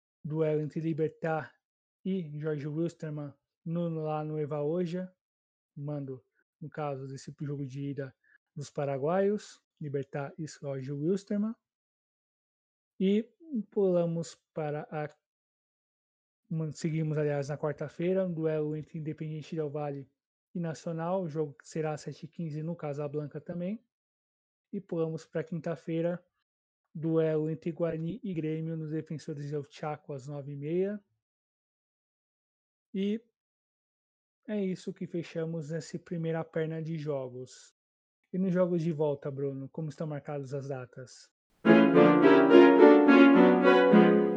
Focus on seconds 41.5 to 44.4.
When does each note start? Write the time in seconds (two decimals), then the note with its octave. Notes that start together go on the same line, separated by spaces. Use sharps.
41.65 E3 A3 C#4 F4 G#4
41.94 D3 F3 A#3 D4
42.22 C#4 E4 G4 A#4
42.50 G#3 C#4 F4 A#4
42.78 A#3 D4 F#4 A4
43.06 A#3 C#4 F4
43.34 F#3 B3 D4
43.63 C#4 F#4 B4
43.91 F3 G#3 B3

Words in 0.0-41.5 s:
duelo entre Libertar e Jorge Wilstermann no, lá no Eva Oja, mando no caso desse jogo de ida dos paraguaios, Libertar e Jorge Wilstermann. E pulamos para a. Seguimos, aliás, na quarta-feira, um duelo entre Independiente Del Vale e Nacional, o jogo será às 7h15 no Casablanca também. E pulamos para quinta-feira, duelo entre Guarani e Grêmio nos Defensores del Chaco às 9h30. E é isso que fechamos nessa primeira perna de jogos. E nos jogos de volta, Bruno, como estão marcadas as datas?